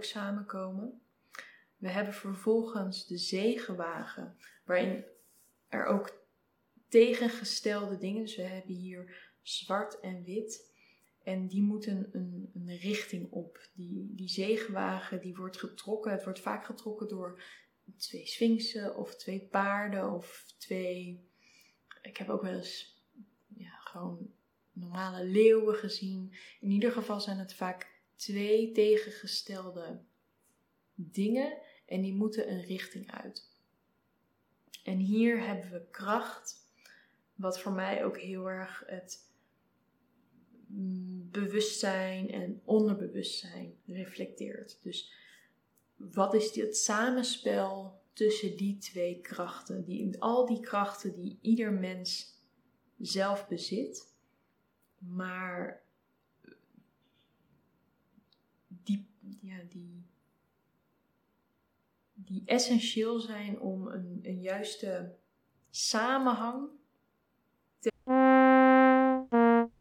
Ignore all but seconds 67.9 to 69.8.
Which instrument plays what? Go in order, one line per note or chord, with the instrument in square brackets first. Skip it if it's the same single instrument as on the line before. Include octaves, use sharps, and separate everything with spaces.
[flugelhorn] C4
A#3